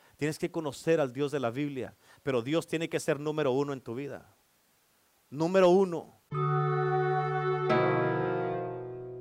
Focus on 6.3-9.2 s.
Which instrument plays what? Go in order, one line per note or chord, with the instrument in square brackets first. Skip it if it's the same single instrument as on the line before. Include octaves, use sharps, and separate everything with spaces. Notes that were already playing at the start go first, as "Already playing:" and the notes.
[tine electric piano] D3 D#6 [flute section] F#4 [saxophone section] A4
[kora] B2 E4 [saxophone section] D#3 F3